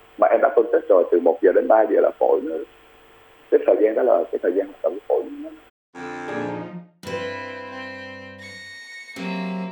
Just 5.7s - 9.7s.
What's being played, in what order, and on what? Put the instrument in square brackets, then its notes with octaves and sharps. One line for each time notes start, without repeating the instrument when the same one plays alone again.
[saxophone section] F2 D3
[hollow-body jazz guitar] A#2 D4 G#4 [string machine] F3 D#4
[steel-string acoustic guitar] G2 B4 [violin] C4 E4
[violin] C4
A#6 C#7
[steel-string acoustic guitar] C3 F#3 C4 [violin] A#3 E5